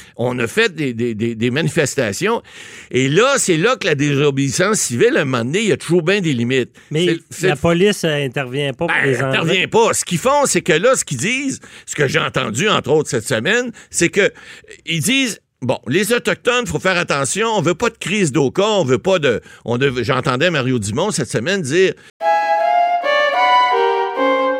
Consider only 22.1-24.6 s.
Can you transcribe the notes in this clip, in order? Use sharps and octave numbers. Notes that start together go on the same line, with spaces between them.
E5 G#5
F5
C#5 D5
F#5 B5
G4 A#4
C#4 C5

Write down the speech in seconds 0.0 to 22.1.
On a fait des, des- des- des manifestations. Et là, c'est là que la désobéissance civile, à un moment donné, il y a toujours bien des limites. Mais la police intervient pas pour ben, les intervient pas. Ce qu'ils font, c'est que là, ce qu'ils disent, ce que j'ai entendu, entre autres, cette semaine, c'est que euh, ils disent bon, les Autochtones, faut faire attention. On veut pas de crise d'Oka. On veut pas de. On de- J'entendais Mario Dumont cette semaine dire